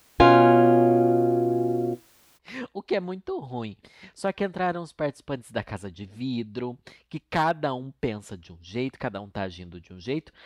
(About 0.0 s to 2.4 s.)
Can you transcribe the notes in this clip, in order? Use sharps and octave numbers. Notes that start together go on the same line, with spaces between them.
B2 C#4 F4 G#5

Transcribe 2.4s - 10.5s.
o que é muito ruim. Só que entraram os participantes da Casa de Vidro, que cada um pensa de um jeito, cada um tá agindo de um jeito.